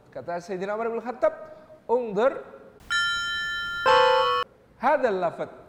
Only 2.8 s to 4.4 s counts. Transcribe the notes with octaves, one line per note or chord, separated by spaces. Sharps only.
F6 A6
B4 C5 A5 C#6 E6 F6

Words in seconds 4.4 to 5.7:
hadal lafat."